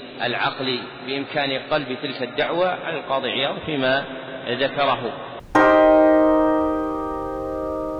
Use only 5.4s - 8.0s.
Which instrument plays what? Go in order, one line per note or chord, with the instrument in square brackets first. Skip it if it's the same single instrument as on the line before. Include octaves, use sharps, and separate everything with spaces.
[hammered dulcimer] D#4 G4 A#4 C5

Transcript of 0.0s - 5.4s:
العقلي بإمكان قلب تلك الدعوة على القاضي عياض فيما ذكره.